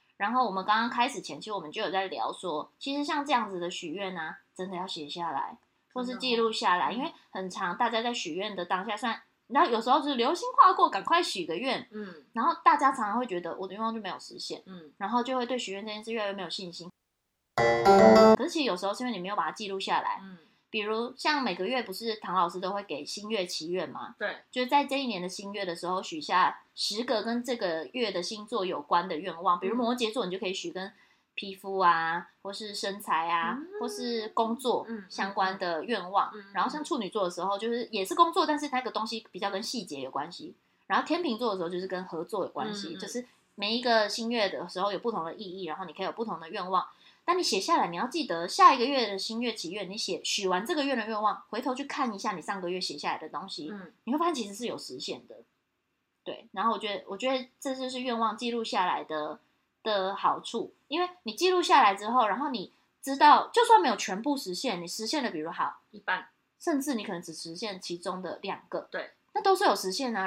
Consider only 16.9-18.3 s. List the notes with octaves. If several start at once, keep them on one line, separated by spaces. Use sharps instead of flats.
A#2
G3
A2
A3